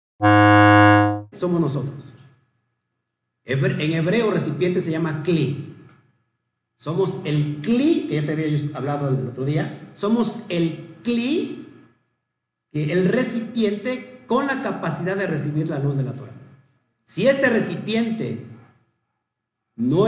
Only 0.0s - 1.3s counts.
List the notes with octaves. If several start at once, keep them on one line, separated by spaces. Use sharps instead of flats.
G#2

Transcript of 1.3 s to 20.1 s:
somos nosotros. En hebreo recipiente se llama kli. Somos el kli, que ya te había hablado el otro día. Somos el kli, el recipiente con la capacidad de recibir la luz de la Torah. Si este recipiente no